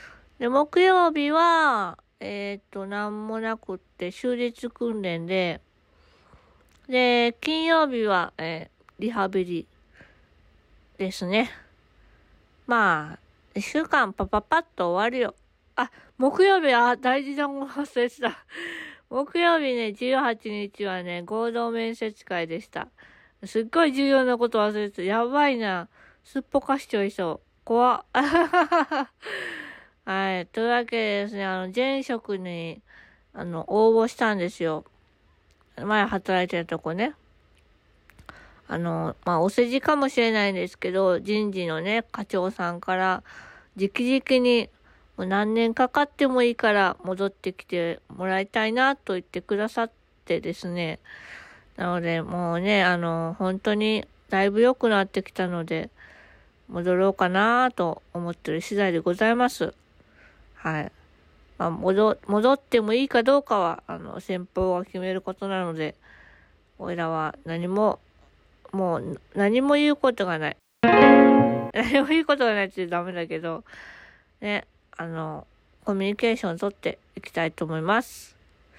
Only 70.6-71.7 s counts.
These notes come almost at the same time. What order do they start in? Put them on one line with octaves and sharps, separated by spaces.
A#3 F4 G#4 C5 C#4